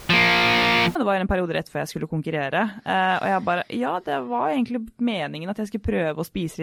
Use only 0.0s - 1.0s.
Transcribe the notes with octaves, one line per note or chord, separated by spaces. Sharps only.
F3 A#3